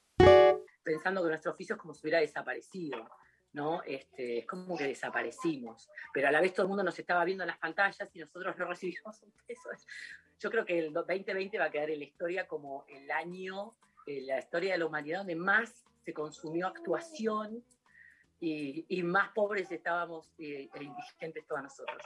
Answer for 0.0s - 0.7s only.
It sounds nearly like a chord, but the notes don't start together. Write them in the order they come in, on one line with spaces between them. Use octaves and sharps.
F#4 G#4 D5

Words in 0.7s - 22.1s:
pensando que nuestro oficio es como si hubiera desaparecido, ¿no? Este, es como que desaparecimos, pero a la vez todo el mundo nos estaba viendo en las pantallas y nosotros no recibimos un peso. Yo creo que el 2020 va a quedar en la historia como el año, eh, la historia de la humanidad donde más se consumió actuación y, y más pobres estábamos eh, e indigentes todos nosotros.